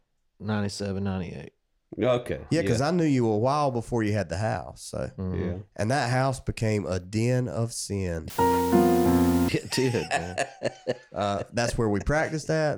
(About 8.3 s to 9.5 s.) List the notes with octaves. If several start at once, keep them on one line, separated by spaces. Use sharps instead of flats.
F2 A#4 A#5
F3 B3 F4
F2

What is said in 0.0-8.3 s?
97, 98. Okay, Yeah, because I knew you a while before you had the house. So, yeah. and that house became a den of sin.